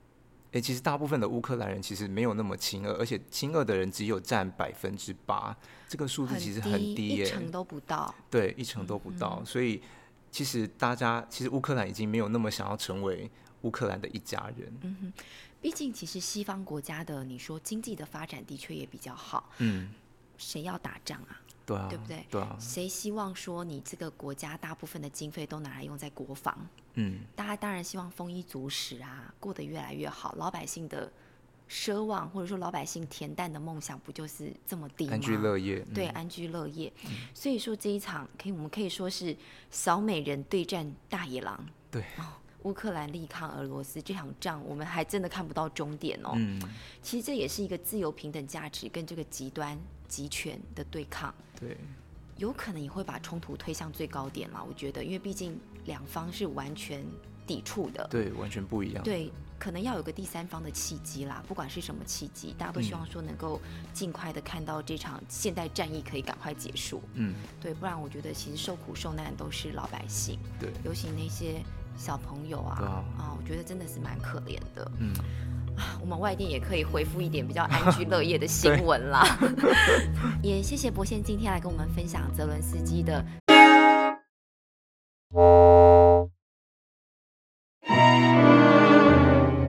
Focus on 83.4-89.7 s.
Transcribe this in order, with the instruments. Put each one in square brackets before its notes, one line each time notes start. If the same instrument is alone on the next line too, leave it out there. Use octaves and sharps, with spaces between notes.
[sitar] C#4 D#4 G#4
[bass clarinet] F2
[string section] B2 E4 [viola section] A#5
[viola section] D#3 G#3 D4
[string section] E2 C3 C#4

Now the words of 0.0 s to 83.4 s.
哎，其实大部分的乌克兰人其实没有那么亲俄，而且亲俄的人只有占百分之八，这个数字其实很低耶，一成都不到。对，一成都不到。所以其实大家，其实乌克兰已经没有那么想要成为乌克兰的一家人。嗯哼，毕竟其实西方国家的，你说经济的发展的确也比较好。嗯，谁要打仗啊？对啊，对不对？对啊，谁希望说你这个国家大部分的经费都拿来用在国防？嗯，大家当然希望丰衣足食啊，过得越来越好。老百姓的奢望或者说老百姓恬淡的梦想，不就是这么低吗？安居乐业，对，安居乐业。所以说这一场可以，我们可以说是小美人对战大野狼。对。乌克兰力抗俄罗斯这场仗，我们还真的看不到终点哦。嗯，其实这也是一个自由平等价值跟这个极端集权的对抗。对，有可能也会把冲突推向最高点了。我觉得，因为毕竟两方是完全抵触的，对，完全不一样。对，可能要有个第三方的契机啦。不管是什么契机，大家都希望说能够尽快的看到这场现代战役可以赶快结束。嗯，对，不然我觉得其实受苦受难都是老百姓。对，尤其那些。小朋友啊，啊，我觉得真的是蛮可怜的。嗯，啊，我们外电也可以回复一点比较 安居乐业的新闻啦。也谢谢博贤今天来跟我们分享泽伦斯基的。